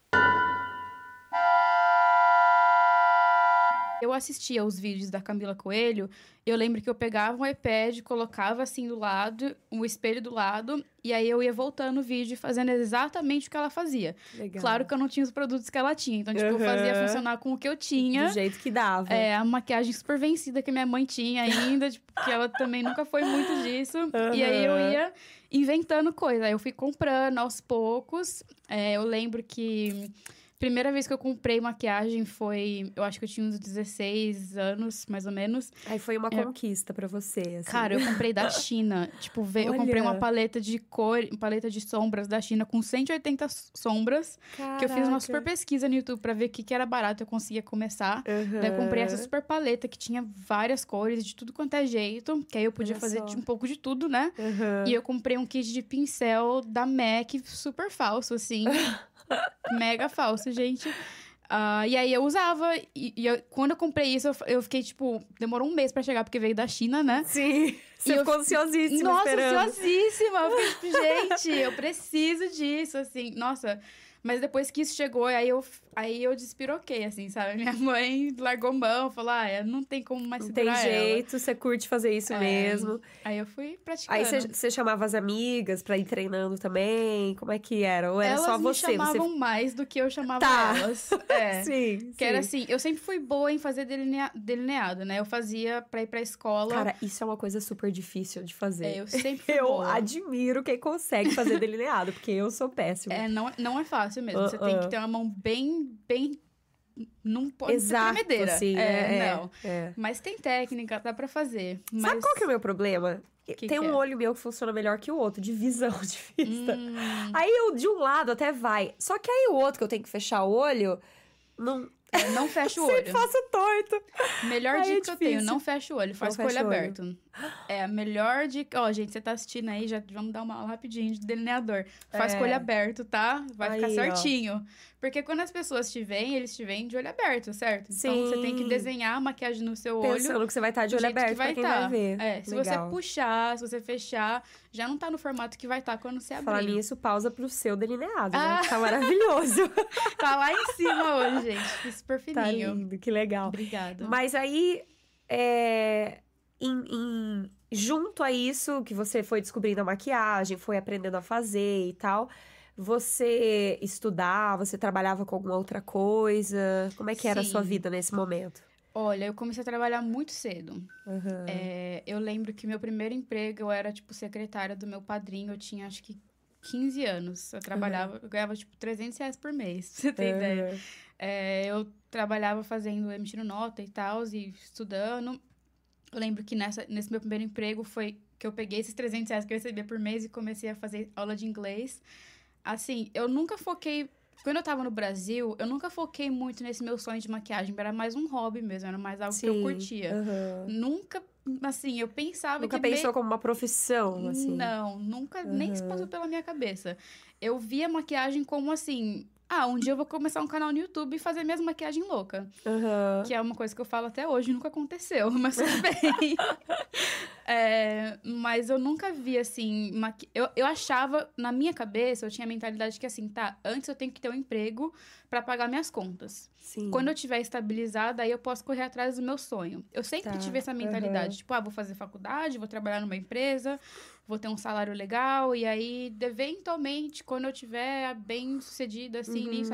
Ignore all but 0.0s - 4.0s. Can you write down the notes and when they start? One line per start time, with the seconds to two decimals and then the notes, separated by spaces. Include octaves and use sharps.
0.13 B5 F6 F#6 A6
1.32 F5 G5 A5 B5